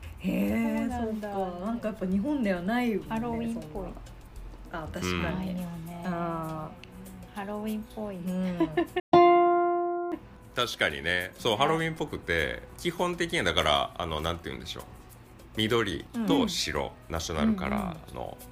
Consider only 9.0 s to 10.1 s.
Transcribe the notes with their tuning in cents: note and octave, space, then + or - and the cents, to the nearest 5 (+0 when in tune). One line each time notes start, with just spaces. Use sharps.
F4 +0 F5 +0